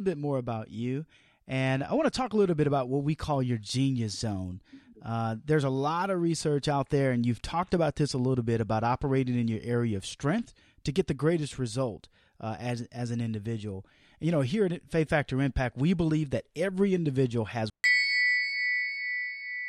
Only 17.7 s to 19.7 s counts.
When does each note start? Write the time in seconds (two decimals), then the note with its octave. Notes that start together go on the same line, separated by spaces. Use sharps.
17.84 B6 C#7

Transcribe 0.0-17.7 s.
bit more about you. And I want to talk a little bit about what we call your genius zone. Uh, there's a lot of research out there, and you've talked about this a little bit about operating in your area of strength to get the greatest result uh, as as an individual. You know, here at Faith Factor Impact, we believe that every individual has